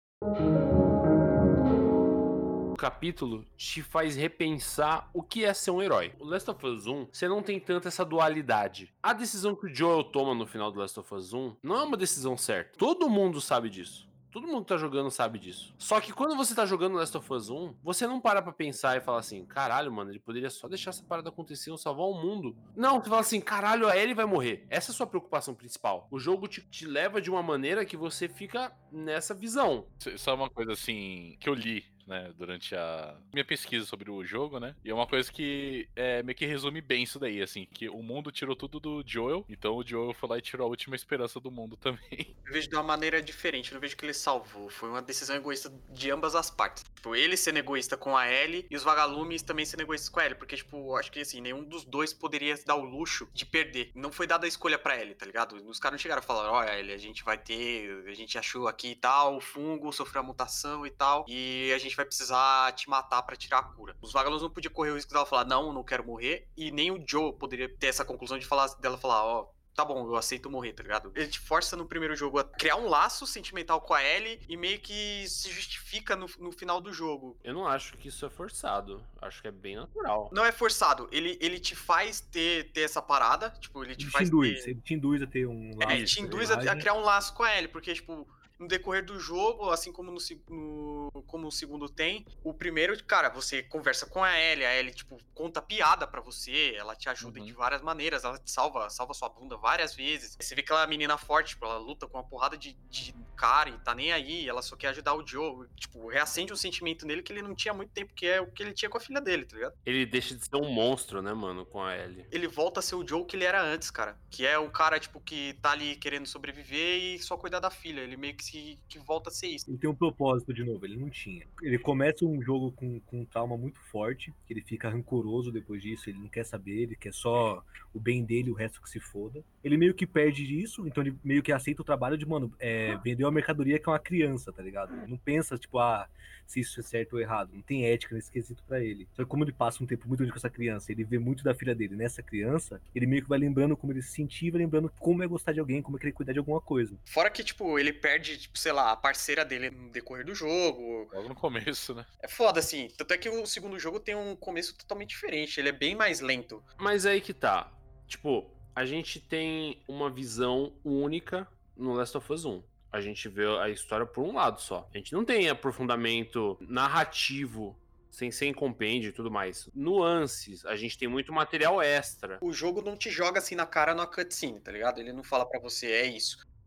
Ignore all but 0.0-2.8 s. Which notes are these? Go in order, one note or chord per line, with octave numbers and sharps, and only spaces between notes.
G#3
D#3
C#4
F#2
G#3
D#3
C#4
F#2
C4
A3
D#4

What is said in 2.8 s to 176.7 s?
capítulo te faz repensar o que é ser um herói. O Last of Us 1, você não tem tanto essa dualidade. A decisão que o Joel toma no final do Last of Us 1 não é uma decisão certa. Todo mundo sabe disso. Todo mundo que tá jogando sabe disso. Só que quando você tá jogando Last of Us 1, você não para pra pensar e falar assim: caralho, mano, ele poderia só deixar essa parada acontecer e salvar o mundo. Não, você fala assim: caralho, a Ellie vai morrer. Essa é a sua preocupação principal. O jogo te, te leva de uma maneira que você fica nessa visão. Só uma coisa assim que eu li né, durante a minha pesquisa sobre o jogo, né? E é uma coisa que é, meio que resume bem isso daí, assim, que o mundo tirou tudo do Joel, então o Joel foi lá e tirou a última esperança do mundo também. Eu vejo de uma maneira diferente, eu não vejo que ele salvou. Foi uma decisão egoísta de ambas as partes. Tipo, ele sendo egoísta com a Ellie e os vagalumes também sendo egoístas com a Ellie. Porque, tipo, acho que assim, nenhum dos dois poderia dar o luxo de perder. Não foi dada a escolha pra Ellie, tá ligado? Os caras não chegaram a falar, olha, Ellie, a gente vai ter. A gente achou aqui e tal, o fungo sofreu a mutação e tal. E a gente vai precisar te matar pra tirar a cura. Os vagalumes não podiam correr o risco dela falar, não, não quero morrer. E nem o Joe poderia ter essa conclusão de falar dela falar, ó, tá bom, eu aceito morrer, tá ligado? Ele te força no primeiro jogo a criar um laço sentimental com a Ellie e meio que se justifica no, no final do jogo. Eu não acho que isso é forçado. Acho que é bem natural. Não é forçado, ele, ele te faz ter, ter essa parada, tipo, ele te Ele te faz induz, ter... ele te induz a ter um É, ele te induz a, a criar um laço com a Ellie, porque, tipo, no decorrer do jogo, assim como no, no- como o segundo tem, o primeiro, cara, você conversa com a Ellie, a Ellie, tipo, conta piada pra você, ela te ajuda Uhum. de várias maneiras, ela te salva, salva sua bunda várias vezes. Você vê que ela é uma menina forte, tipo, ela luta com uma porrada de, de cara e tá nem aí, ela só quer ajudar o Joe, tipo, reacende um sentimento nele que ele não tinha há muito tempo, que é o que ele tinha com a filha dele, tá ligado? Ele deixa de ser um monstro, né, mano, com a Ellie. ele volta a ser o Joe que ele era antes, cara. Que é o cara, tipo, que tá ali querendo sobreviver e só cuidar da filha. Ele meio que se que volta a ser isso. Ele tem um propósito de novo, ele não tinha. Ele começa um jogo com, com um trauma muito forte, que ele fica rancoroso depois disso, ele não quer saber, ele quer só o bem dele e o resto que se foda. Ele meio que perde disso, então ele meio que aceita o trabalho de, mano, é, vender uma mercadoria que é uma criança, tá ligado? Ele não pensa, tipo, ah, se isso é certo ou errado. Não tem ética nesse quesito pra ele. Só que como ele passa um tempo muito grande com essa criança, ele vê muito da filha dele nessa criança, ele meio que vai lembrando como ele se sentia, vai lembrando como é gostar de alguém, como é querer cuidar de alguma coisa. Fora que, tipo, ele perde, tipo, sei lá, a parceira dele no decorrer do jogo. Logo no começo, né? É foda, assim. Tanto é que o segundo jogo tem um começo totalmente diferente. Ele é bem mais lento. Mas aí que tá. Tipo, a gente tem uma visão única no Last of Us 1. A gente vê a história por um lado só. A gente não tem aprofundamento narrativo, sem ser em compêndio e tudo mais. Nuances, a gente tem muito material extra. O jogo não te joga assim na cara numa cutscene, tá ligado? Ele não fala pra você, é isso.